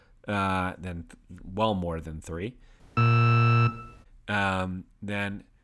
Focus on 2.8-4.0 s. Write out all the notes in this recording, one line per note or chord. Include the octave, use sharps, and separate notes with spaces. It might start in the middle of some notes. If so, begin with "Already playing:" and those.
A#2 E6